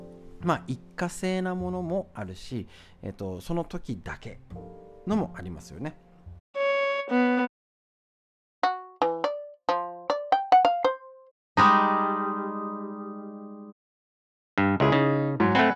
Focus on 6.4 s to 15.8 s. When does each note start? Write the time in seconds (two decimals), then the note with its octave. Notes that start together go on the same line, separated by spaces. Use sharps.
6.57 C#5
7.10 B3
8.63 F#4
9.02 E3
9.24 D5
9.69 F3
10.10 D5
10.32 G5
10.52 F#5
10.65 F5
10.84 C5
11.57 G3 G#3 D#4
14.58 G2
14.80 C#2 E4 G#4
14.92 C#3 D#4
15.40 G#2 F#3
15.55 A3 C4 B4 F#5 G#5